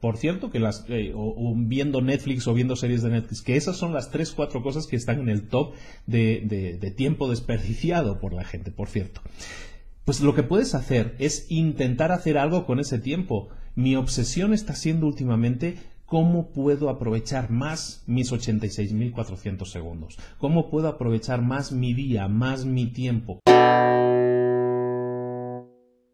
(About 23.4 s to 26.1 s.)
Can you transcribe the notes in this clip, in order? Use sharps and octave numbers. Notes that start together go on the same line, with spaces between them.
B2 D4 A4 G5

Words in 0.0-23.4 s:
Por cierto, que las, eh, o, viendo Netflix o viendo series de Netflix, que esas son las tres, cuatro cosas que están en el top de tiempo desperdiciado por la gente, por cierto. Pues lo que puedes hacer es intentar hacer algo con ese tiempo. Mi obsesión está siendo últimamente ¿Cómo puedo aprovechar más mis 86.400 segundos? ¿Cómo puedo aprovechar más mi día, más mi tiempo?